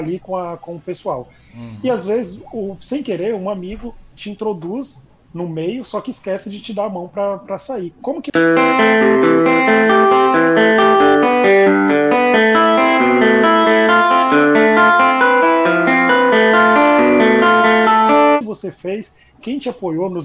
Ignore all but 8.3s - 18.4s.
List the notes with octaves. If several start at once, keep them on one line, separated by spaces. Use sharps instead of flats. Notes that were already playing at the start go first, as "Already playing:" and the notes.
E3
C4
A3
C3
E3
C4
A3
G4
C4
E3
A3
G4
D3
B3
G3
G2
D3
B3
A3
E4
C4
B2
A3
E4
A3
F4
C4
D3
A3
F4
C4
B4
E4
F3
C4
B4
A3
F4
D4
B2
A3
F4
A3
A4
D4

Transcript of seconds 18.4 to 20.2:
você fez? Quem te apoiou nos